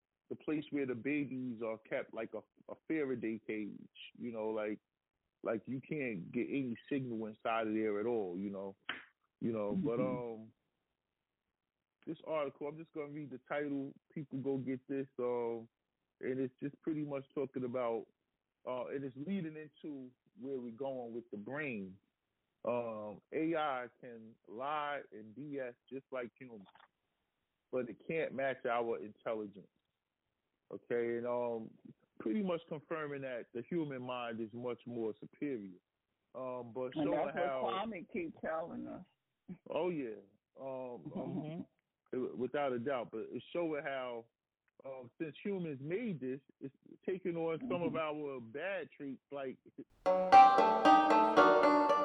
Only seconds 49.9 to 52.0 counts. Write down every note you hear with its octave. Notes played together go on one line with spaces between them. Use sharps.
F#3
C4 G4
A3
D#4 G4
A3
D#4 F#4 A#4 D5
D4
D5